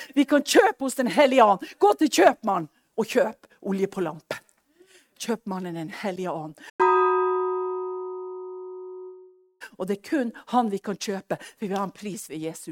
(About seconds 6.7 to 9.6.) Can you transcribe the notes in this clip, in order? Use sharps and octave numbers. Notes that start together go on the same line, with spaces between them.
F#4 A#5 B5 D#6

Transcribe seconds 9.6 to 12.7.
Og det er kun han vi kan kjøpe, for vi har en pris ved Jesu